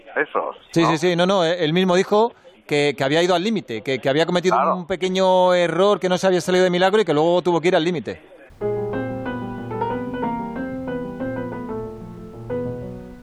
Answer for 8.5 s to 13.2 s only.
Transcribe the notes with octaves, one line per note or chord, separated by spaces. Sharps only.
A#2 G#3 G#4
G3
A#2 C4 C5
G3
A#2 B3 B4
G3
A#2
G3 A4
A#4
F2 B3 B4
C3
B4
E3 A#3 A#4
G3
F2 C4 C5
C3
E3 B3 B4
G3
A#2 C4 C5
F3 B3 B4
A3 B3 B4
A#2 A3 A4
A#2
F3
A3
A#2
E2 B3 B4
B2
F#3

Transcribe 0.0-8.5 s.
pesos. Sí, sí, sí, no, no, eh, él mismo dijo que, que había ido al límite, que, que había cometido Claro. un pequeño error que no se había salido de milagro y que luego tuvo que ir al límite.